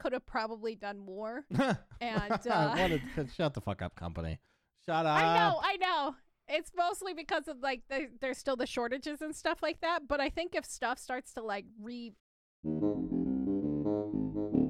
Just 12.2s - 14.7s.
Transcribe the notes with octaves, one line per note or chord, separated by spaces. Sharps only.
D#2
G#2
F1
F1
C2
G2
D2
G#2
G#1
G#2
D1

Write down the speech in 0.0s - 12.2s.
could have probably done more. And uh, what a, shut the fuck up, company. Shut up. I know, I know. It's mostly because of like the, there's still the shortages and stuff like that. But I think if stuff starts to like re